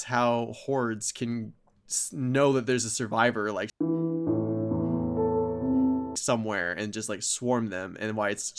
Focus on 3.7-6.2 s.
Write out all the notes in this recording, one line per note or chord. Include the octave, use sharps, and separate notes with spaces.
E3
A2
E2
A4
C3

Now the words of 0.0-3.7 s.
how hordes can know that there's a survivor like